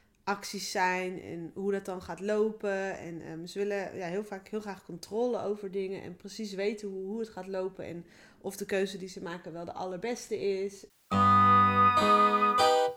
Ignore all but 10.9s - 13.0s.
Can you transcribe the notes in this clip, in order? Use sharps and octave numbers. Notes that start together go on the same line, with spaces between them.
G2 B3 D#6
G#2 D#4
D#4 G4 B4